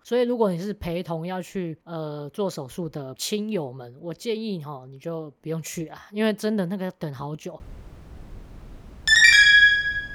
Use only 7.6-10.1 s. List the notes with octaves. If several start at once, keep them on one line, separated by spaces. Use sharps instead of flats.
A6
A#6
D7
G#6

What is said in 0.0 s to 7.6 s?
所以如果你是陪同要去呃做手术的亲友们，我建议哈你就不用去啊，因为真的那个等好久。